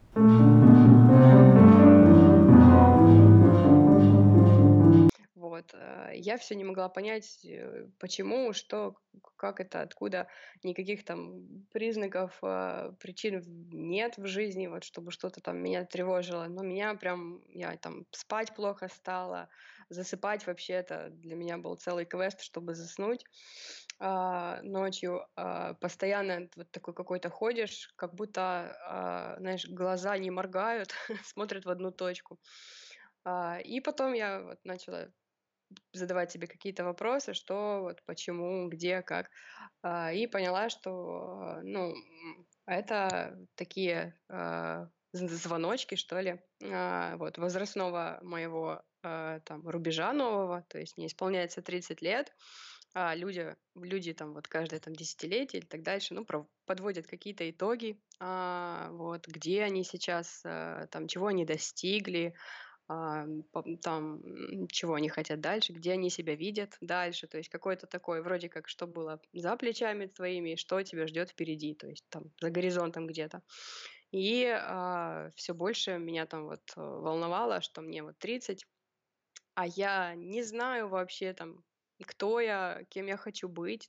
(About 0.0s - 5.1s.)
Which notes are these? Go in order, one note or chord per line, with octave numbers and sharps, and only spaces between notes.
A#2 A3
D3
B2
B2
C3 C4
G3
G2 A3
D4
F#2 E3
G3
F2 B2
B3
G#2 E3
G3
G2 F3
D3
G#2 G3
G3
F3
D3
E3